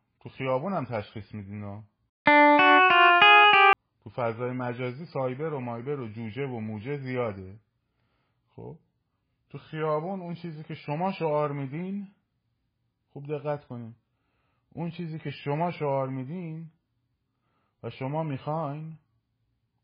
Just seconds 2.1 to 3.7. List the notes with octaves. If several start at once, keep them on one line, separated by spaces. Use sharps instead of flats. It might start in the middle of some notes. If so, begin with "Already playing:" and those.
D4
F#4
F4
G#4
G4